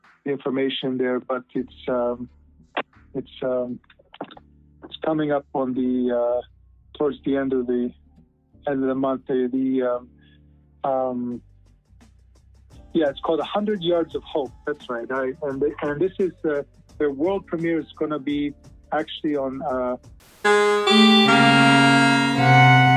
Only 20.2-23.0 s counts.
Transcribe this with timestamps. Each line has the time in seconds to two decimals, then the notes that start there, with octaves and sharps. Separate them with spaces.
20.45 G#3
20.87 A3 G4
21.28 C#3 A#3
22.36 C3 F#5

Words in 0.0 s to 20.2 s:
information there, but it's um, it's um, it's coming up on the towards the end of the end of the month. The, the um, yeah, it's called 100 Yards of Hope. That's right. I, and, and this is uh, their world premiere is going to be actually on uh,